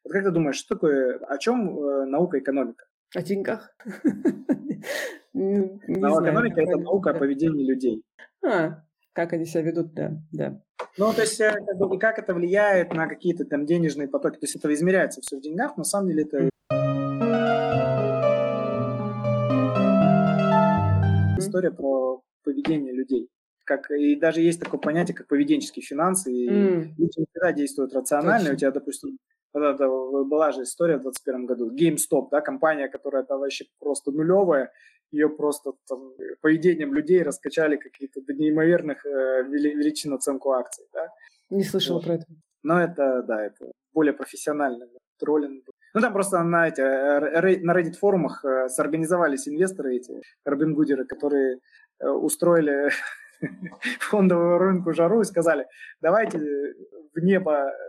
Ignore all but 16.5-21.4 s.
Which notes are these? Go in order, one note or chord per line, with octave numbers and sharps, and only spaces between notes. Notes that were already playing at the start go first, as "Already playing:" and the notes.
C#3 D#5
C#3
A#3 E5
F#5
A#3 F5
F5
C3 E5
G#3 D#5
G#3 D5
G#3
B2
G#3
B2 D5
C4 D#5
G3 E5
D#3 F5
D#3 F5
E5
D#3 A5
G2
G2 G5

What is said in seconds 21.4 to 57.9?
история про поведение людей. Как, и даже есть такое понятие, как поведенческие финансы, и mm. люди не всегда действуют рационально. Точно. У тебя, допустим, это, была же история в 2021 году, GameStop, да, компания, которая там вообще просто нулевая, ее просто там, поведением людей раскачали какие-то до неимоверных э, величин оценку акций, да. Не слышал вот. про это. Но это, да, это более профессионально троллинг. Ну, там просто на, эти, э, на Reddit форумах э, сорганизовались инвесторы эти, Робин Гудеры, которые э, устроили фондовую рынку жару и сказали, давайте в небо